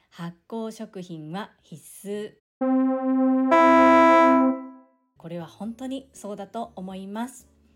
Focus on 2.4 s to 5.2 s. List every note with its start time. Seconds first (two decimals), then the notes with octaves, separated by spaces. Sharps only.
2.61 C4
3.51 E4